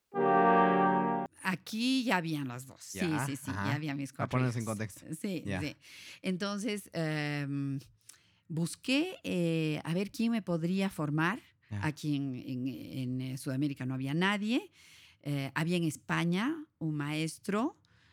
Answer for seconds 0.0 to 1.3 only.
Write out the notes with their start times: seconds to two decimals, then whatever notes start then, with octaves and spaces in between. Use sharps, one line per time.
0.15 D3 F#3 A#3 G4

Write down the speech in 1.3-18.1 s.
Aquí ya habían las dos. sí, sí, sí, ya había mis cuatro. Para en contexto. Sí, sí. Entonces, em, busqué eh, a ver quién me podría formar. Aquí en, eh, Sudamérica no había nadie. Eh, había en España un maestro